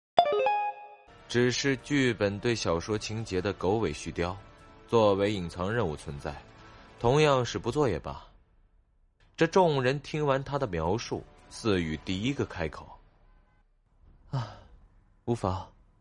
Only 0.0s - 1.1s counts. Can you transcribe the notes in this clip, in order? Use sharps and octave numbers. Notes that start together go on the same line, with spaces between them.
F5
D5
G#4
C5
G#5